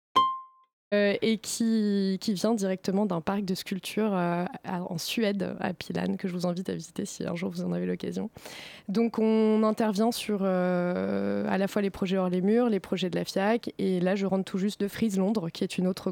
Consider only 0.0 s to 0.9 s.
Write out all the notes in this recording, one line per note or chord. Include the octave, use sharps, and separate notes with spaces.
C6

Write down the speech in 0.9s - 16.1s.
et qui, qui, vient directement d'un parc de sculpture en Suède, à Pilan, que je vous invite à visiter si un jour vous en avez l'occasion. Donc on intervient sur à la fois les projets hors les murs, les projets de la FIAC, et là je rentre tout juste de Frise Londres, qui est une autre